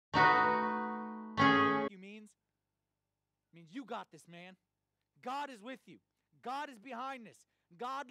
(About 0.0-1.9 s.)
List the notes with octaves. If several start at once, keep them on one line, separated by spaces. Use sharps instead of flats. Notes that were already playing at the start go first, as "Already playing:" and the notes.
A3 D#4 F#4 B4
A3 C#4 G#4